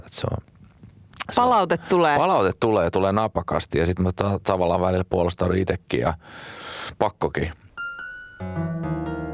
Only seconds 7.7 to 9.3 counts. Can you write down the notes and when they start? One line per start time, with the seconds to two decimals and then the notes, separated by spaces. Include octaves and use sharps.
7.77 F6
7.99 F#6
8.40 F#2
8.56 E3
8.83 D#2
9.06 A#4